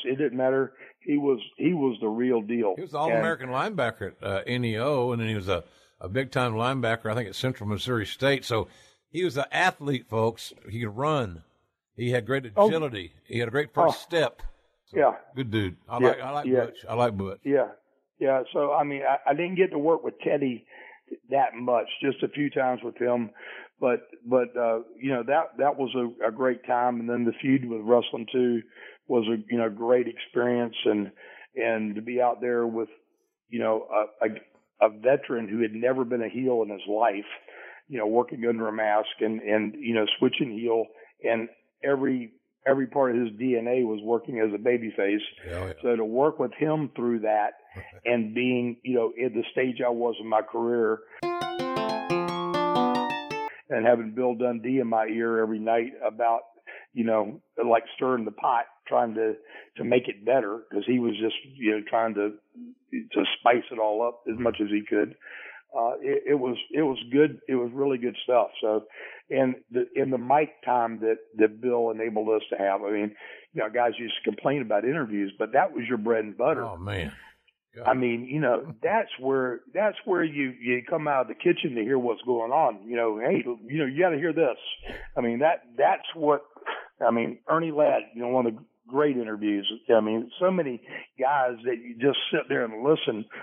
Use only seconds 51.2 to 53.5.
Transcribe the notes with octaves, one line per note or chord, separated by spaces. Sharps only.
F4
F#5
C4
A3
G#5
F3
C#6
D4
B3
A#5
A5
A4